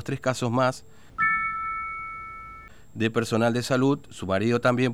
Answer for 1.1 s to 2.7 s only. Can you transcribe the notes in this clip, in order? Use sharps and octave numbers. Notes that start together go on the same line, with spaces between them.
E6 A6 C#7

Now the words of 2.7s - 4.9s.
de personal de salud, su marido también,